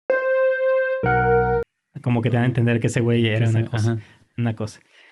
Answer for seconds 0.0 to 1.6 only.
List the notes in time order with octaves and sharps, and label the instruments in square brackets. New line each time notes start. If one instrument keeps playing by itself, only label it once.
[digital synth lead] C5
[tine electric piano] B1 F#5 [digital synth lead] A#4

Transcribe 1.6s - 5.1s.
Como que te dan a entender que ese güey era una cosa. Una cosa.